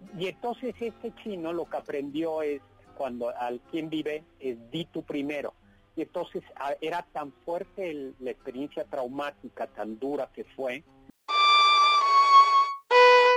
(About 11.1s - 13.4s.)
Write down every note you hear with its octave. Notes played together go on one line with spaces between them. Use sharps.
D6
C#6
B4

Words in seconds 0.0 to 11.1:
Y entonces este chino lo que aprendió es, cuando al quien vive, es di tu primero y entonces era tan fuerte la experiencia traumática, tan dura que fue,